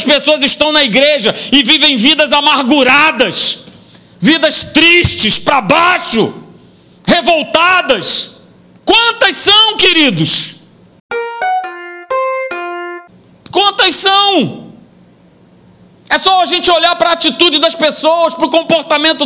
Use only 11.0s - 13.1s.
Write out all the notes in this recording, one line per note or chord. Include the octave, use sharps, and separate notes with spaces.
A#4
F#5
F4
C5
F4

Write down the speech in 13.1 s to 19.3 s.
Quantas são? É só a gente olhar para a atitude das pessoas, para o comportamento